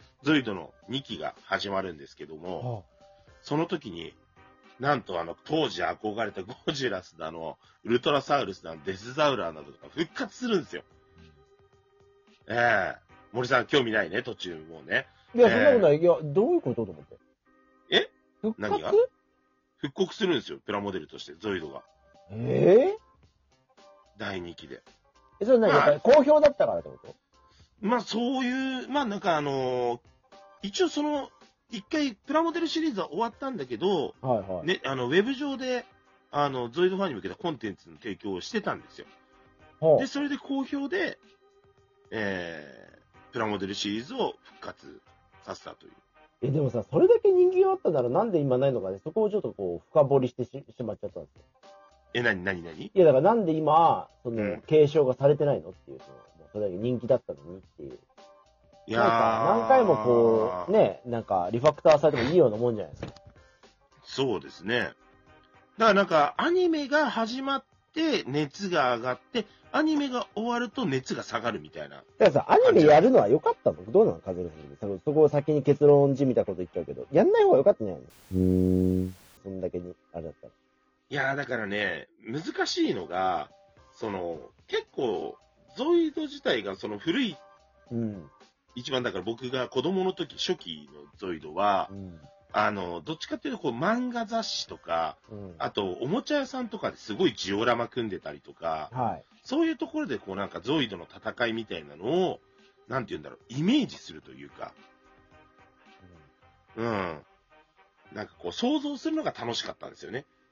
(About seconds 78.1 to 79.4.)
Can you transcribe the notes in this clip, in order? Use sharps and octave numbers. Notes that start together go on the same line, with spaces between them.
F#2